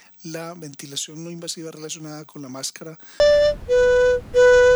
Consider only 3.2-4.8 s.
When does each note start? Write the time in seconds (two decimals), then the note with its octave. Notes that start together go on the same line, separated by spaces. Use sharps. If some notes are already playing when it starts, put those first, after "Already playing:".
Already playing: D5
3.69 B4
4.34 B4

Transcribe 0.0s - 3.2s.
la ventilación no invasiva relacionada con la máscara